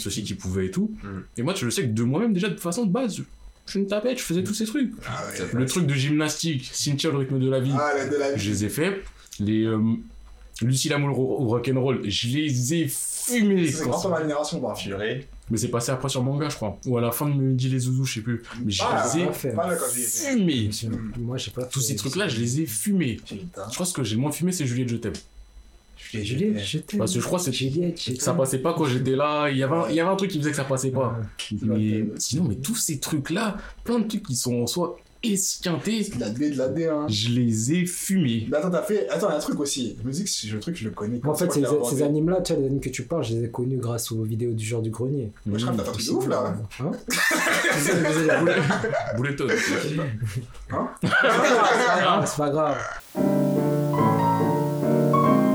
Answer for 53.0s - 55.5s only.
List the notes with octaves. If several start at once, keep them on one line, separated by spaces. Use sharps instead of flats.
D3 G3 C4 D#4
D3 F3 A3
B5
A2 E3 A3 C#4 C6
A#5
D3 F3 A3
D3 F#3 A#3 D#4
C#6
F3 G#3 C4 D#4 C6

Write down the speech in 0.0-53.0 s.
ceux-ci qui pouvaient et tout. Mm. Et moi, je sais que de moi-même, déjà, de façon de base, je suis une tapette, je faisais tous ces trucs. Ah ouais. Le truc de gymnastique, Cynthia, le rythme de la vie, Ah, de la vie. je les ai fait. Les euh, Lucie Lamoule au rock'n'roll, je les ai fumés. C'est grâce à ma génération, bah. Purée. Mais c'est passé après sur manga, je crois. Ou à la fin de Midi les Zouzous, je sais plus. Mais je Ah, les ai fumés. Moi, je sais pas. Tous ces trucs-là, je les ai fumés. Je crois que ce que j'ai le moins fumé, c'est Juliette, je t'aime. Juliette, je t'aime. Parce que je crois que Juliette, Ça passait pas quand j'étais là. Il y, avait un, il y avait un truc qui faisait que ça passait pas. Mais sinon, mais tous ces trucs-là, plein de trucs qui sont en soi esquintés, De la D, de la D, hein. je les ai fumés. Mais attends, t'as fait. Attends, il y a un truc aussi. Je me dis que c'est- le truc, je le connais. Moi, en fait, ces, ces animes-là, tu vois, les animes que tu parles, je les ai connus grâce aux vidéos du genre du grenier. Moi, je crois que t'as un truc de ouf là. Hein Bouletton. Hein C'est pas grave, c'est pas grave.